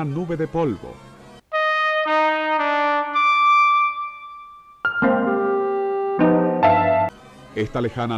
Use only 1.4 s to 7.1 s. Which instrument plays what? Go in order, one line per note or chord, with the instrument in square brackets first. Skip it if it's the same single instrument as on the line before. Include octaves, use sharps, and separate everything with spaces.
[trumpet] D#5
D#4
D4
D6
[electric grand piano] F6
[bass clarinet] G#3 [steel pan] A#3 C4
[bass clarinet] G4
[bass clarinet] F3 [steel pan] B3 D#4
[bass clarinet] G2 [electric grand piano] E5 F5 A5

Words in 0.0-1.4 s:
nube de polvo.